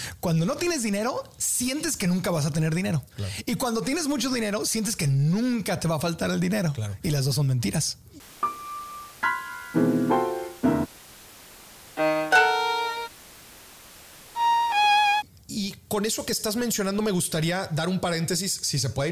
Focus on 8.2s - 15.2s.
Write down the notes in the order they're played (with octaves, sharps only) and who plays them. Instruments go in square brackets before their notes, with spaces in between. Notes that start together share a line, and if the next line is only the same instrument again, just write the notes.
[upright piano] D6
B5 C6 F6 F#6 G#6 B6
B2 D#3 E3 G#3 C4
F4 F#4 A4 C5 G5 C6
F1 E2 D3 A#3 A#4 E5
[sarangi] D#3
[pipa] A4 F#5 [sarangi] A#4
[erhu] A#5
G#5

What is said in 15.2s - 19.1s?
Y con eso que estás mencionando, me gustaría dar un paréntesis, si se puede y